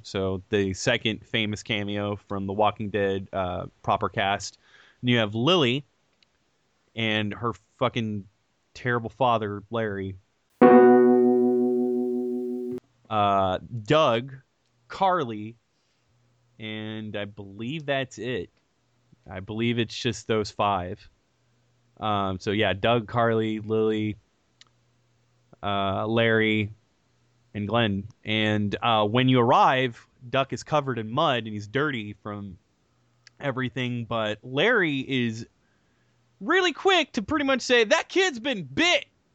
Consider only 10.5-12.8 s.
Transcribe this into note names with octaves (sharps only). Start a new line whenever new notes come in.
B3 F#4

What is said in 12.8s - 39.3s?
uh, Doug, Carly, and I believe that's it. I believe it's just those five. Um, so yeah, Doug, Carly, Lily, uh, Larry, and Glenn. And uh, when you arrive, Duck is covered in mud and he's dirty from everything. But Larry is really quick to pretty much say that kid's been bit.